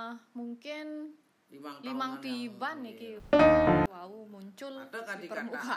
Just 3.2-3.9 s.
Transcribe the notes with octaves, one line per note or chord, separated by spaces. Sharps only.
D4
D#2 D#4
D3 F3